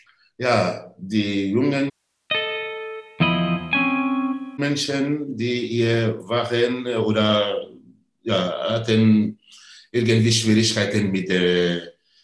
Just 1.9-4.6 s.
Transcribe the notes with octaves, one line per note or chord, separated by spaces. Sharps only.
A4 D#5
E2 F3 E4 D#5 B5
C4 C#4 G#5